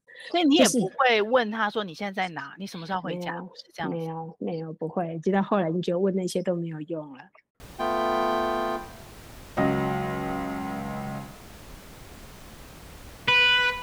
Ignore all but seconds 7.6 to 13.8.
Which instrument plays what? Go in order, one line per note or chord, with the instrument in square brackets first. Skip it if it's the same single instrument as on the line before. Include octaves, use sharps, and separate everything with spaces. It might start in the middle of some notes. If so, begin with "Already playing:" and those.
[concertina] A3 B3 F4 G5
[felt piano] C#2 F#3 D#5
[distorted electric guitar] B4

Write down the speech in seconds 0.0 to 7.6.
所以你也不会问他说你现在在哪？你什么时候回家？是这样？没有，没有，不会。直到后来，你觉得问那些都没有用了。